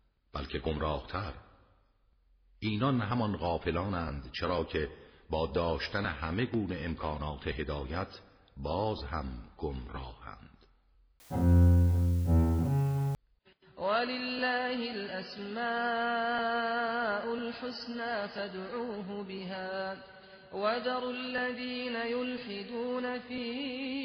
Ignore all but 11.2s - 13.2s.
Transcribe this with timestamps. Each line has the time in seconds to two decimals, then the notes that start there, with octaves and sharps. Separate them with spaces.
11.31 F2
12.26 E2
12.63 C#3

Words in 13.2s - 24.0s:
ولله الاسماء الحسنى فادعوه بها. وذروا الذين يلحدون في